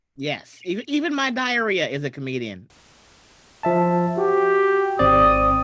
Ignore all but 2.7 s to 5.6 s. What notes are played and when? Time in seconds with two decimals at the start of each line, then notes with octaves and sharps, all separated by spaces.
3.63 F3 E5 A5
4.18 F#4 G4
4.99 G#1 C4 D5 D#6